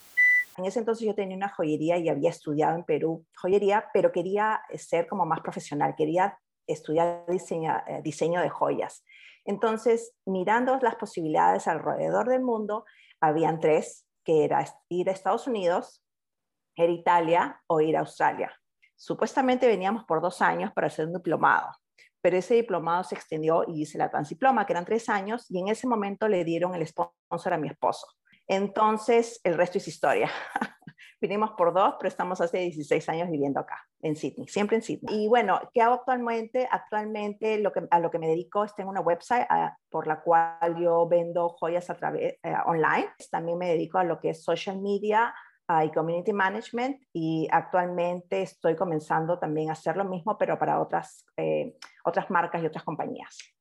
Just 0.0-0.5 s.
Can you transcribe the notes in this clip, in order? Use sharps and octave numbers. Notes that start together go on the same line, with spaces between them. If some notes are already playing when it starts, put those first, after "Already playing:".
B6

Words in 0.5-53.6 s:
En ese entonces yo tenía una joyería y había estudiado en Perú joyería, pero quería ser como más profesional, quería estudiar diseño, eh, diseño de joyas. Entonces, mirando las posibilidades alrededor del mundo, habían tres, que era ir a Estados Unidos, ir a Italia o ir a Australia. Supuestamente veníamos por dos años para hacer un diplomado, pero ese diplomado se extendió y hice la transdiploma, que eran tres años, y en ese momento le dieron el sponsor a mi esposo. Entonces, el resto es historia. Vinimos por dos, pero estamos hace 16 años viviendo acá, en Sydney, siempre en Sydney. Y bueno, ¿qué hago actualmente? Actualmente lo que, a lo que me dedico es tengo una website ah, por la cual yo vendo joyas a través eh, online. También me dedico a lo que es social media, y Community Management y actualmente estoy comenzando también a hacer lo mismo, pero para otras, eh, otras marcas y otras compañías.